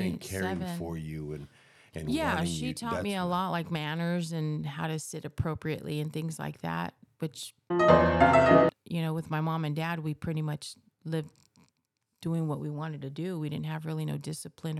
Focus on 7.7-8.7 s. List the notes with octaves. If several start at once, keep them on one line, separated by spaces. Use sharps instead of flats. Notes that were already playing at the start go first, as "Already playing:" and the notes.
Already playing: F3
D#5
E2 C5 D5
C3 F5
E5
E3 D#5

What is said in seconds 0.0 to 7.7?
saying caring seven. for you and and yeah, she you- taught me a lot, like manners and how to sit appropriately and things like that. Which